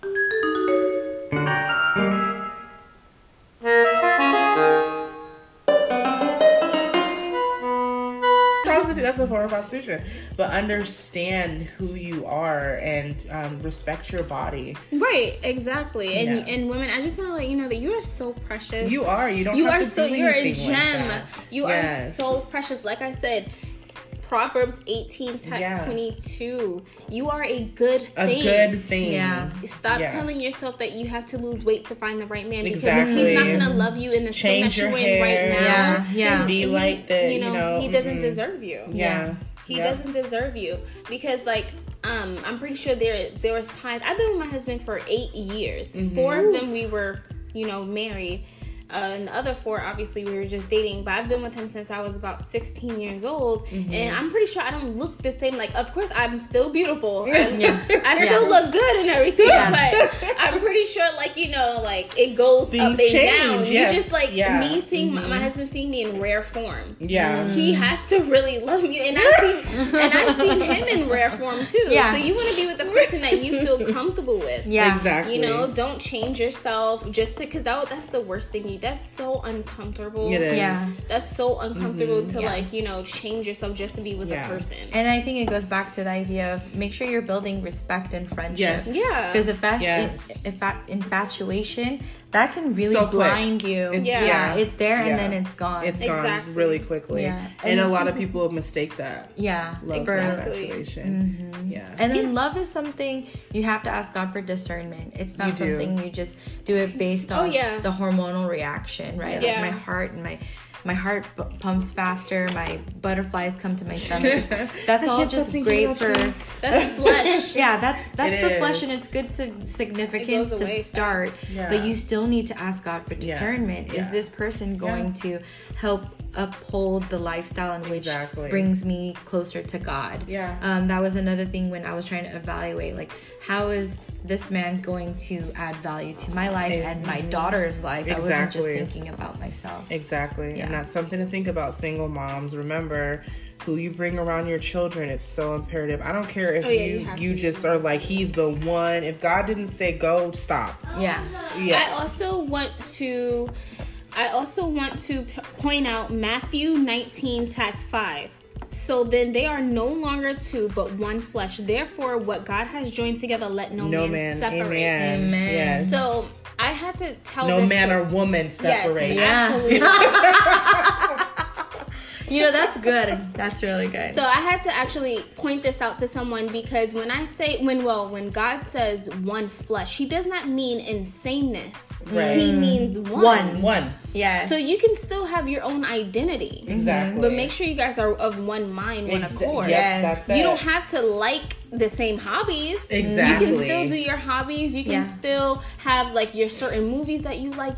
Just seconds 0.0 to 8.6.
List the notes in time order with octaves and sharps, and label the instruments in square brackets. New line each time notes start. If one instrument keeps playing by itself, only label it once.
[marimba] G4
G#6
A4
D#4
F#4
C#5
[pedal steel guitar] D3 F#4
C#5 D5 G5 A#5
E5 A#5 F6
G3 G#3 A#3
G#4 E5
[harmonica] A#3
E5
F4
C#4
G#4
D#3
[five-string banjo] D5
B3
C4
D4
D#5
E4
D#4
F4
[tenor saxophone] B4
B3
B4